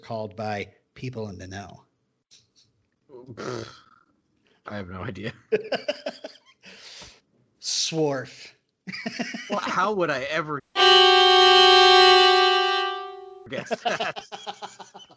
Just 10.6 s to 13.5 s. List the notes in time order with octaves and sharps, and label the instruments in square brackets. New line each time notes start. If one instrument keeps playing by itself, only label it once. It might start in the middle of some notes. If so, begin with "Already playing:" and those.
[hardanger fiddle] F#4 G4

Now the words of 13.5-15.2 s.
guess that?